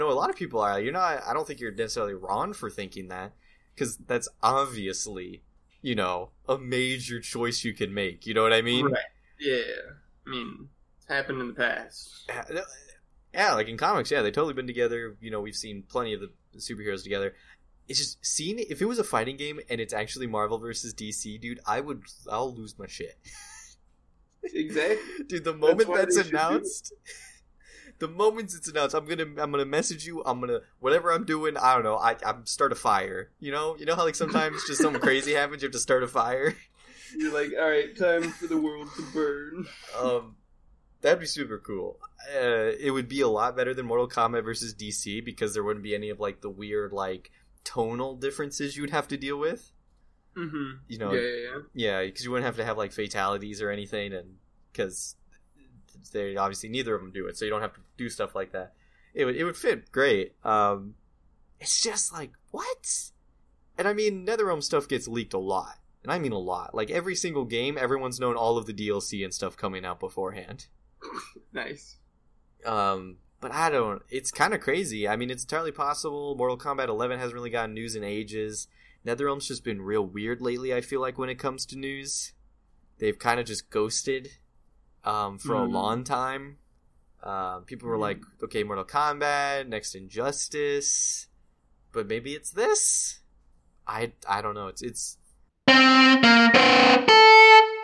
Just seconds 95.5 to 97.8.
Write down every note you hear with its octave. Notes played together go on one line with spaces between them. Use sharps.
C4
A#3
B3 C5
A4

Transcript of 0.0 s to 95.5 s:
No, a lot of people are. You're not. I don't think you're necessarily wrong for thinking that because that's obviously you know a major choice you can make. You know what I mean? right. Yeah. I mean, it's happened in the past. Yeah, like in comics, yeah, they've totally been together. You know, we've seen plenty of the superheroes together. It's just seeing if it was a fighting game and it's actually Marvel versus DC, dude, I would I'll lose my shit. Exactly. dude, the moment that's, they should do it. announced, the moment it's announced, I'm gonna I'm gonna message you. I'm gonna whatever I'm doing. I don't know. I I'm start a fire. You know. You know how like sometimes just something crazy happens. You have to start a fire. You're like, all right, time for the world to burn. Um, that'd be super cool. Uh, it would be a lot better than Mortal Kombat versus DC because there wouldn't be any of like the weird like tonal differences you would have to deal with. Mm-hmm. You know, Yeah, yeah, yeah. Yeah, because you wouldn't have to have like fatalities or anything, and because they obviously neither of them do it, so you don't have to do stuff like that. It would it would fit great. Um, it's just like what? And I mean, NetherRealm stuff gets leaked a lot, and I mean a lot. Like every single game, everyone's known all of the DLC and stuff coming out beforehand. Nice. Um, but I don't. It's kind of crazy. I mean, it's entirely possible. Mortal Kombat 11 hasn't really gotten news in ages. NetherRealm's just been real weird lately. I feel like when it comes to news, they've kind of just ghosted um, for a Mhm. long time. Uh, people were Mhm. like, "Okay, Mortal Kombat, next Injustice," but maybe it's this. I I don't know. It's it's